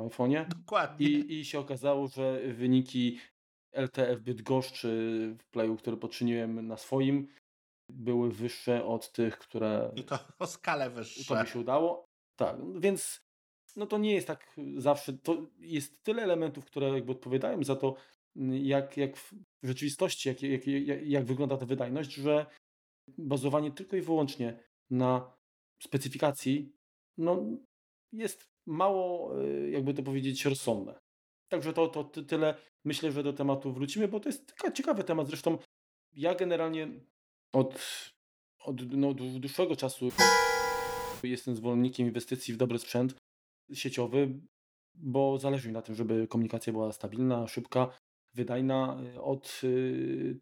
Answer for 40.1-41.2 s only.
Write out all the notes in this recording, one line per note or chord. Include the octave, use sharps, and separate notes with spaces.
A#4 B4 G5 G#5 B5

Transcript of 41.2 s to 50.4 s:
jestem zwolennikiem inwestycji w dobry sprzęt sieciowy, bo zależy mi na tym, żeby komunikacja była stabilna, szybka, wydajna. Od y,